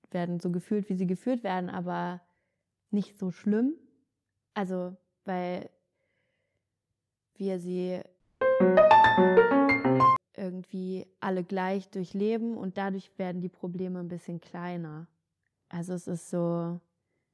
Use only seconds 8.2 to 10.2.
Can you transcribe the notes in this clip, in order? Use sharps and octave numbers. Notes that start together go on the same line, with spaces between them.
C5
F#3
D#5
A5
A6
F#3
A#4
C#4
C7
C3
C6